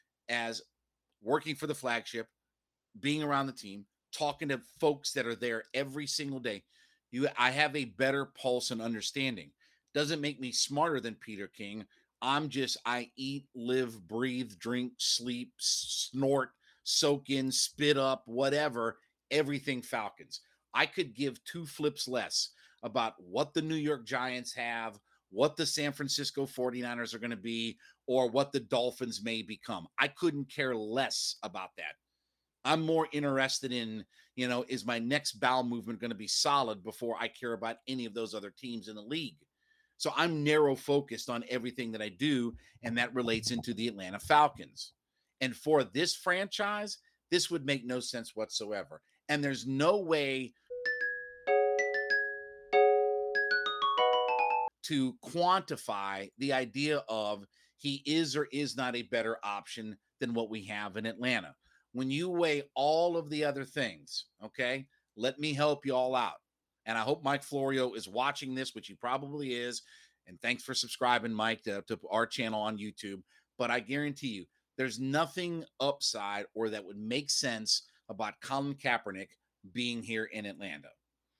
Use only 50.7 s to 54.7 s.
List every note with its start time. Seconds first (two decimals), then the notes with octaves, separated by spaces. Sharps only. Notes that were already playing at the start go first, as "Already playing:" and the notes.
Already playing: B4
50.86 A6
51.01 G#6
51.47 G#4 C#5 F#5
51.79 B6
51.94 A6
52.10 G#6
52.73 G#4 C#5 F#5
53.35 G#6
53.51 F#6
53.66 D#6
53.82 C#6
53.97 B4 D#5 F#5 B5
54.13 B5
54.28 A5
54.39 G#5
54.50 A5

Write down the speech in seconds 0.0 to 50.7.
as working for the flagship, being around the team, talking to folks that are there every single day, you I have a better pulse and understanding. Doesn't make me smarter than Peter King. I'm just I eat, live, breathe, drink, sleep, snort, soak in, spit up, whatever, everything Falcons. I could give two flips less about what the New York Giants have, what the San Francisco 49ers are going to be, or what the Dolphins may become. I couldn't care less about that. I'm more interested in, you know, is my next bowel movement going to be solid before I care about any of those other teams in the league? So I'm narrow focused on everything that I do, and that relates into the Atlanta Falcons. And for this franchise, this would make no sense whatsoever. And there's no way